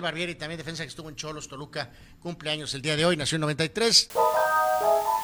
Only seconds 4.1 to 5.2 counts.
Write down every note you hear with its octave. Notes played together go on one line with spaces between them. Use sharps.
A#4 C5 D#5 A5 B5
D#5 F#5 A#5 D#6 G6
G#4 D#5 E5 G#5 A5
A5 B5